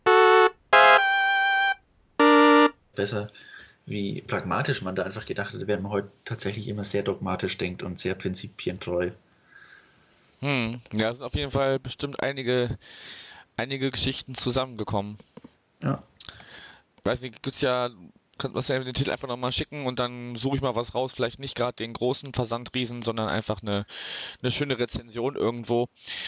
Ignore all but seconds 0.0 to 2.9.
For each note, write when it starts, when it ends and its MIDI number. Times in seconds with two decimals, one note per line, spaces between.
0.06 0.47 66
0.06 0.47 69
0.73 0.97 68
0.73 0.97 72
0.73 0.97 76
0.73 0.97 77
0.73 0.97 80
0.98 1.72 79
2.20 2.66 62
2.20 2.66 70